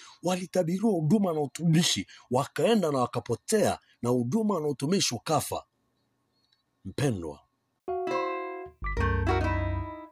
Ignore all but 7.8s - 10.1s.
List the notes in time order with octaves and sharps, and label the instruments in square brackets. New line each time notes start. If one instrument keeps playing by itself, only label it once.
[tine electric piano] F#4 F5
[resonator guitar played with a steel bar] E4 C5
[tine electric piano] G1 D6 B6
[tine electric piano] C2 F#2 G6 [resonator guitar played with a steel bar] A3 A#4
[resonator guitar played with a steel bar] E4 F#4 A#4
D#4 E4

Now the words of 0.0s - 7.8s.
walitabiriwa huduma na utumishi, wakaenda na wakapotea, na huduma na utumishi ukafa. Mpendwa,